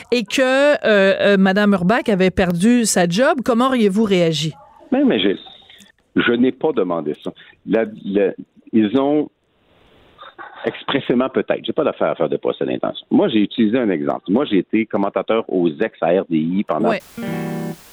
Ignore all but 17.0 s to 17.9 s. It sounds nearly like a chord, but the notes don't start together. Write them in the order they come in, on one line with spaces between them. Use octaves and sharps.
A#3 G3 E3 F#4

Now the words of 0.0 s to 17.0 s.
et que euh, euh, Madame Urbach avait perdu sa job, comment auriez-vous réagi? Mais, mais je, je n'ai pas demandé ça. La- la- ils ont. expressément peut-être. J'ai pas d'affaire à faire de procès d'intention. Moi, j'ai utilisé un exemple. Moi, j'ai été commentateur aux ex-RDI pendant Ouais.